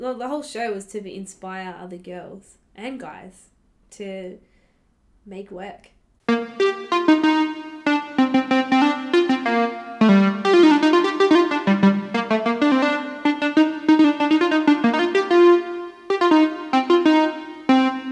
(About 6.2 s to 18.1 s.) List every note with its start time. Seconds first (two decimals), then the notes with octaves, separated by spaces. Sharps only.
6.28 A#3
6.60 G4
6.92 F4
7.08 D#4
7.23 D#4
7.86 D4
8.18 C4
8.34 C4
8.51 C4
8.72 C4
8.82 D4
9.13 F4
9.29 C4
9.46 A#3
10.01 A3
10.09 G3
10.45 G4
10.54 F4
10.63 D#4
10.71 D4
10.83 D#4
10.93 F4
11.04 G4
11.20 G4
11.31 D#4
11.35 F4
11.51 D4
11.67 G3
11.83 G3
12.14 A#3
12.30 A3
12.46 A#3
12.62 D4
12.72 C4
12.82 D4
13.25 D4
13.42 D4
13.57 D#4
13.88 D#4
13.99 D#4
14.04 D4
14.20 D4
14.31 D#4
14.41 F4
14.51 D#4
14.67 D4
14.84 A#3
14.93 D#4
14.99 F4
15.15 G4
15.31 F4
16.10 G4
16.21 F4
16.31 D#4
16.73 C4
16.90 F4
17.05 D#4
17.69 C4